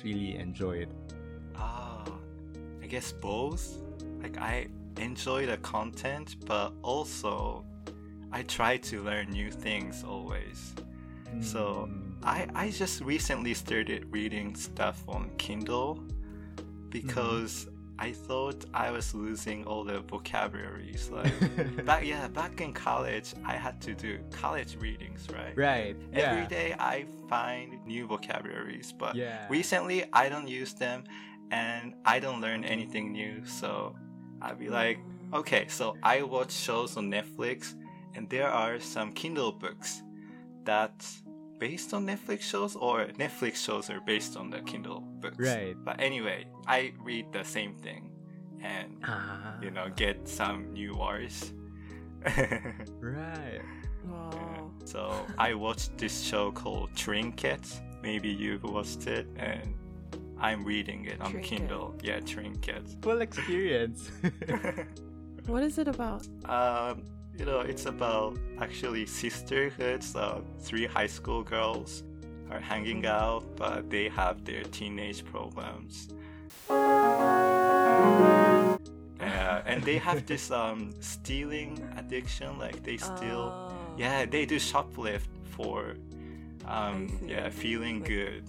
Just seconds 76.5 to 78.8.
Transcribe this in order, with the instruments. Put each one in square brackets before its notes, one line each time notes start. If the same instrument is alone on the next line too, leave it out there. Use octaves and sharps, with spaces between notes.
[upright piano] C#4 [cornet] G#4
[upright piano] C#4
A#3
[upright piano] C#4 [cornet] F#4
[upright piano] C#4
A#3
F#3
G#3
[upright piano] F#3 [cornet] D#4
[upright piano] F#3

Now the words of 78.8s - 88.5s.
Uh, and they have this um, stealing addiction. Like they steal. Oh. Yeah, they do shoplift for um, yeah feeling Like good.